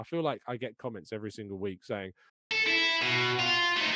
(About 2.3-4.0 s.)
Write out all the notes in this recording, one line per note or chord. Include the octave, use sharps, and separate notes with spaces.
A4
E4
B2
F4
A3 D#4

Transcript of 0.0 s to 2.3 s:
I feel like I get comments every single week saying,